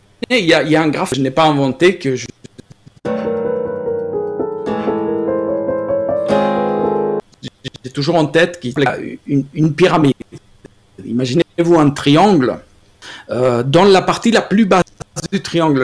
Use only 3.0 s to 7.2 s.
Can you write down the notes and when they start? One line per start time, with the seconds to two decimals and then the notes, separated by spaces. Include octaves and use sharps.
3.05 G2 D#3 F#3 A3 B4
3.25 A#4
3.45 B4
3.65 B4
3.86 A#4
4.13 G#4
4.39 A4
4.66 A2 E3 G#3 A4
4.87 A4
5.07 A#4
5.28 C5
5.48 C#5
5.68 C5
5.88 C#5
6.09 D5
6.28 D#3 G#3 C4 F4 G#4 C#5
6.56 B4
6.77 A#4
6.83 A4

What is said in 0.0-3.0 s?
il y, a, un graphe que je n'ai pas inventé que j'ai